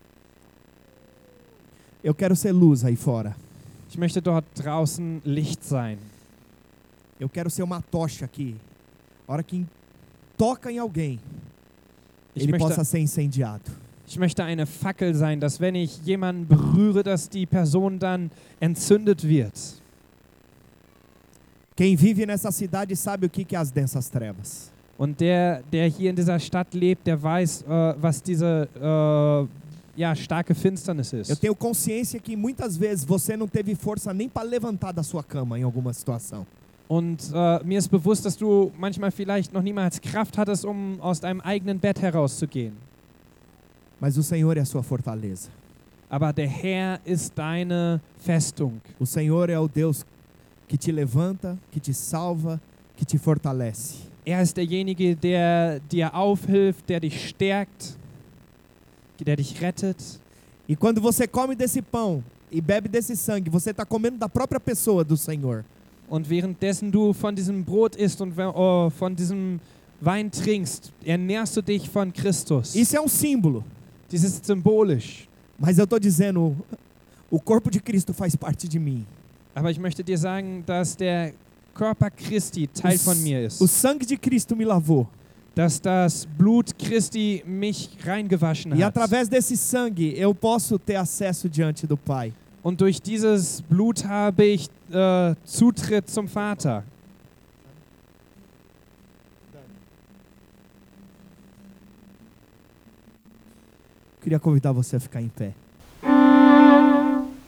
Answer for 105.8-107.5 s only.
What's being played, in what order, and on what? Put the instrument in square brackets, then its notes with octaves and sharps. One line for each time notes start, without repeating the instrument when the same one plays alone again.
[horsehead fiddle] C4 D4